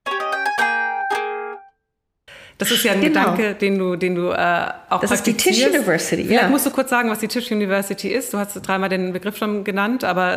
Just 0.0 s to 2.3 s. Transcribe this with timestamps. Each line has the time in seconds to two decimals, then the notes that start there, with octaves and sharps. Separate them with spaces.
0.06 C#4 G4 C#5
0.20 D#5
0.32 G5
0.46 G#5
0.58 A#3 D#4 G#4 G5
1.10 D#4 G#4
1.15 A#3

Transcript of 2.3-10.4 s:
das ist ja ein genau. Gedanke, den du, den du äh, auch Das ist die Tisch University, Vielleicht ja. musst du kurz sagen, was die Tisch University ist. Du hast dreimal den Begriff schon genannt, aber...